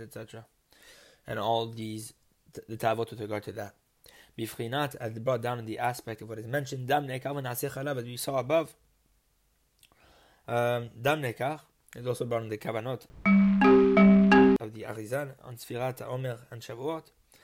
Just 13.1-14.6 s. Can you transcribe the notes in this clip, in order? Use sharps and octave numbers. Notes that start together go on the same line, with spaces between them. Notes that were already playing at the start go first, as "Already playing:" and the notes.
G3
C4 G4
G3
C4 G4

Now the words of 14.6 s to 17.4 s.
of the Arizal on Sfirat, Omer, and Shavuot.